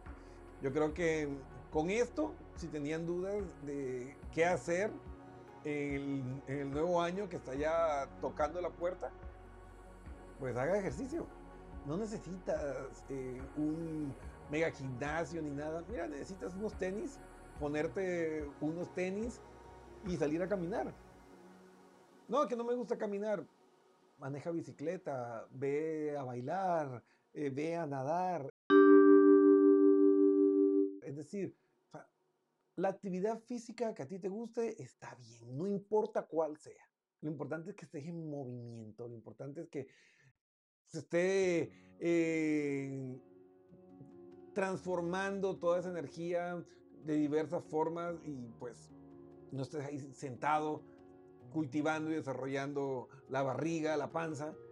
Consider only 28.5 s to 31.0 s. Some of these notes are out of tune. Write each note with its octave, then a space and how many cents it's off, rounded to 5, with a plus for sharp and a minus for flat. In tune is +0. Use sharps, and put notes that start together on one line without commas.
D4 -5 G4 +0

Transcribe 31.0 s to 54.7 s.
Es decir, la actividad física que a ti te guste está bien, no importa cuál sea. Lo importante es que estés en movimiento, lo importante es que se esté eh, transformando toda esa energía de diversas formas y pues no estés ahí sentado cultivando y desarrollando la barriga, la panza,